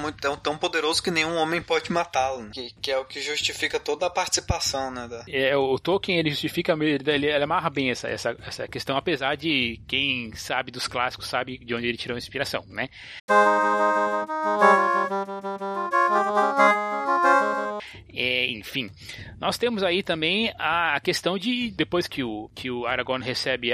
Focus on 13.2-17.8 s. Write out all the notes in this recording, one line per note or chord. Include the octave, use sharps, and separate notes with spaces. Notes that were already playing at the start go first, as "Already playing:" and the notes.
G#3 C5
D#4
G#3
D#4
G#3
D#4
D#4
G#3
G3 C#5
F4
G3
G3
G3
G3
G3
F4
F4 C#5
G#3 G4
G#3
G4
C#4
G#3 G#4
G#3
C#4
F4
C#4 C5
G#3
G#3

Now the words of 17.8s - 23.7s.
É, enfim, nós temos aí também a, a, questão de depois que o, que o Aragorn recebe